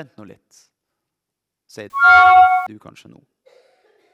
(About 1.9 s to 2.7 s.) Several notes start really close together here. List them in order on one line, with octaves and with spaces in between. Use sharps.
C#6 F6 F#5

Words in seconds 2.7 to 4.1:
du kanskje nå.